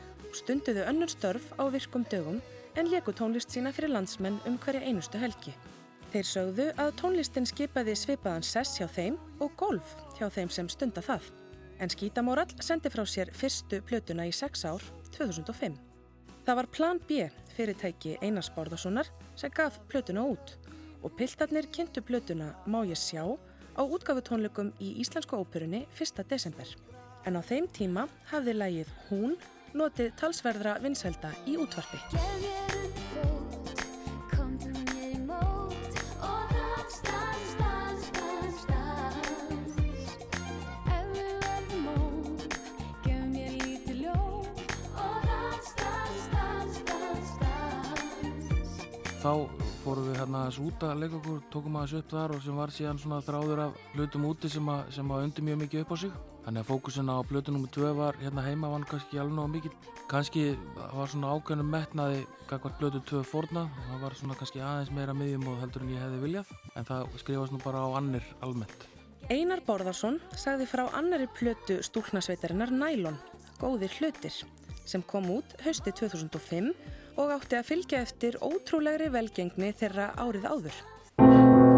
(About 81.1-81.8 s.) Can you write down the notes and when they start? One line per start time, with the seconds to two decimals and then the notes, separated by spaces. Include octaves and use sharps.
81.18 B2 A3 C4
81.35 B2
81.52 B2